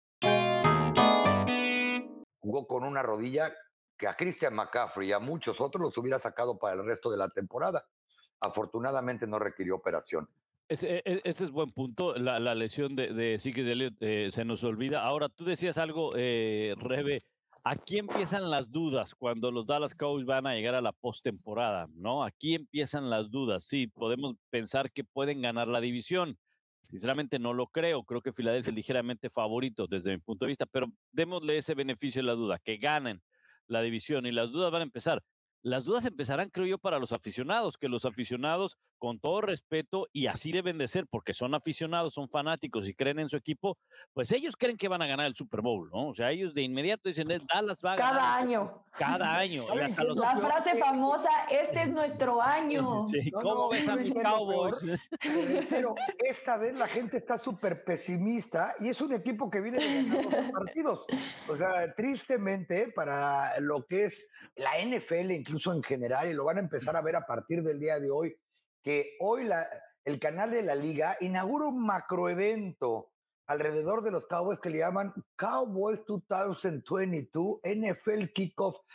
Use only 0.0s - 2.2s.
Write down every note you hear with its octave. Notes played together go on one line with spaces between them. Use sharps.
B2 G#3 F4 G5
D#2 A3 D#4 G#4
A3 B3 D4 D#4 G#4
G2 D5
B3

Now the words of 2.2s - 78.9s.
jugó con una rodilla que a Christian McCaffrey y a muchos otros los hubiera sacado para el resto de la temporada. Afortunadamente no requirió operación. Ese, e, ese es buen punto. La, lesión de, de eh, se nos olvida. Ahora, tú decías algo, eh, Rebe, Aquí empiezan las dudas cuando los Dallas Cowboys van a llegar a la postemporada, ¿no? Aquí empiezan las dudas. Sí, podemos pensar que pueden ganar la división. Sinceramente no lo creo. Creo que Filadelfia es ligeramente favorito desde mi punto de vista, pero démosle ese beneficio de la duda, que ganen la división y las dudas van a empezar. Las dudas empezarán, creo yo, para los aficionados, que los aficionados, con todo respeto, y así deben de ser, porque son aficionados, son fanáticos y creen en su equipo, pues ellos creen que van a ganar el Super Bowl, ¿no? O sea, ellos de inmediato dicen, Dallas va a Cada ganar. año. Cada año. La frase famosa, este es nuestro año. Sí, ¿cómo ves a mis Cowboys? Pero esta vez la gente está súper pesimista y es un equipo que viene de ganar los partidos. O sea, tristemente, para lo que es la NFL, incluso en general, y lo van a empezar a ver a partir del día de hoy, que hoy la, el canal de la liga inaugura un macroevento alrededor de los Cowboys que le llaman Cowboys 2022 NFL Kickoff.